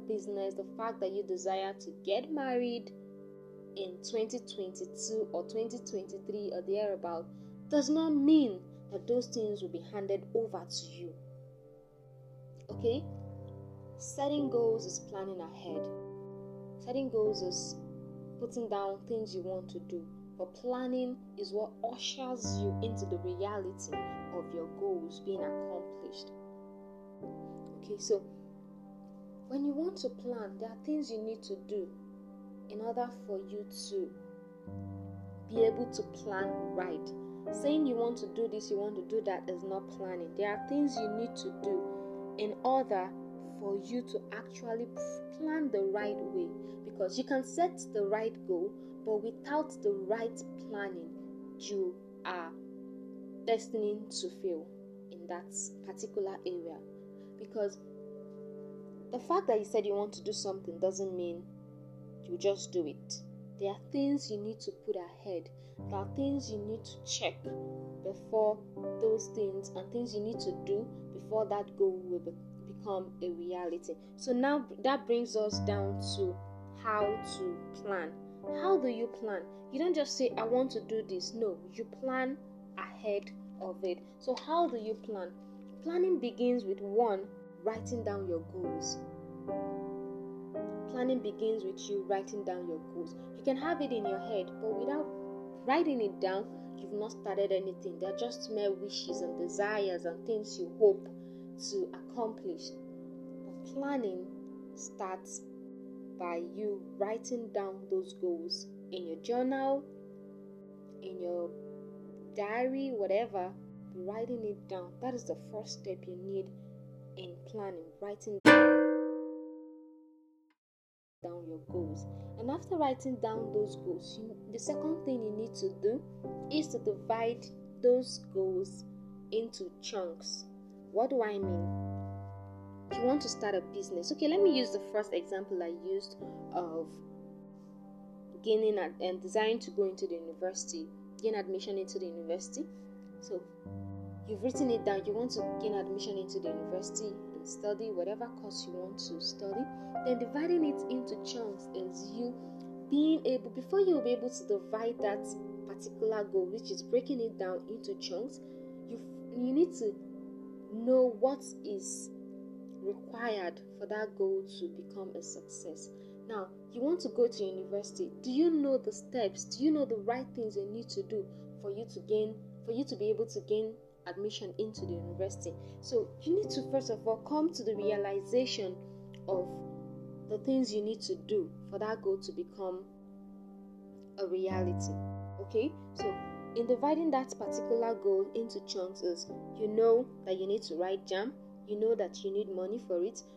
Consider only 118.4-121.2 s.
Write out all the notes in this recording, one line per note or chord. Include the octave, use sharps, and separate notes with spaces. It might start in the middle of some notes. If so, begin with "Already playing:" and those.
D#4 B4 C5 D5